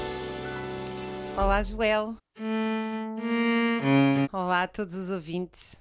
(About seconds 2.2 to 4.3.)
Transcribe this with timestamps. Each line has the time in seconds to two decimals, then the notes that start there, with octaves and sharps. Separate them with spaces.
2.39 A3
3.20 A#3
3.83 C#3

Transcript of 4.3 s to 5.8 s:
Olá a todos os ouvintes.